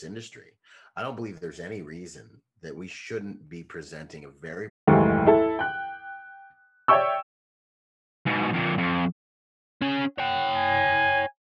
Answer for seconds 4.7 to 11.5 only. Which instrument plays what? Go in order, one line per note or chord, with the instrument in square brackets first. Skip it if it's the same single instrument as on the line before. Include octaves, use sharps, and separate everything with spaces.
[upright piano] F#1 D#2 G#2 E3 G#3 A3
E4 A4
G5 F#6
C#5 D5 E5 G5 C#6 E6
[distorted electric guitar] G#2 B2
F2 A#2
F2
[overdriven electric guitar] C#4 G#4
[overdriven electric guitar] C#5 G5 [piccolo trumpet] F#5
[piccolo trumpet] G#5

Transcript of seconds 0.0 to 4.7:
industry, I don't believe there's any reason that we shouldn't be presenting a very